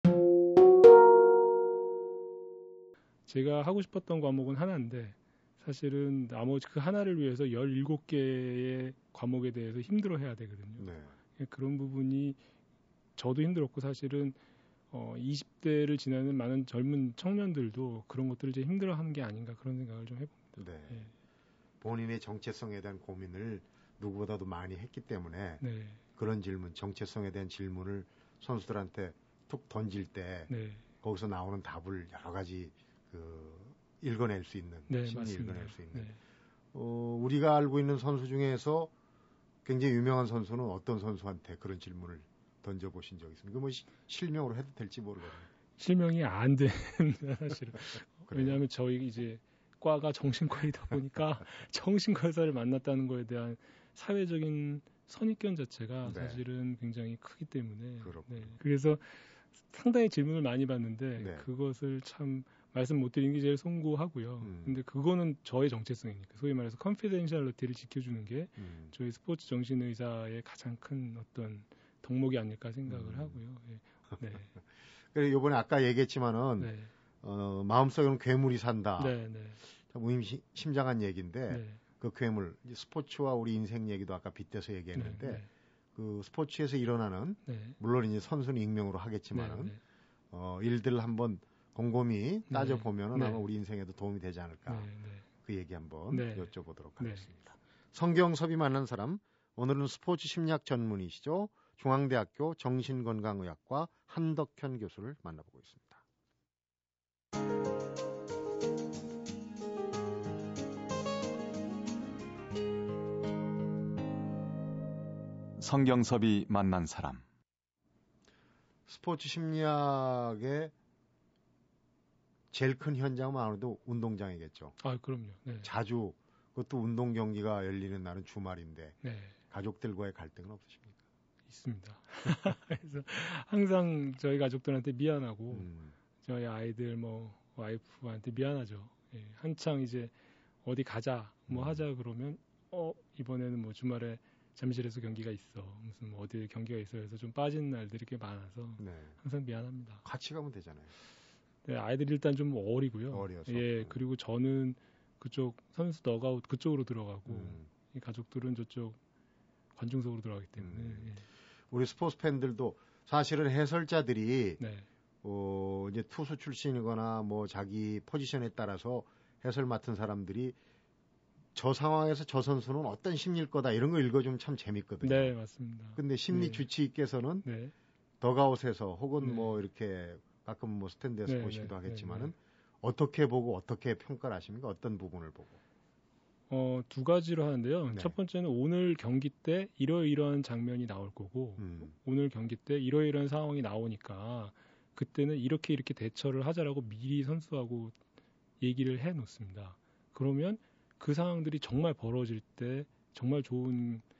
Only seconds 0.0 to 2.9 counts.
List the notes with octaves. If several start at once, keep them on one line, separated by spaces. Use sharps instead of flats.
F3
F#4
A#4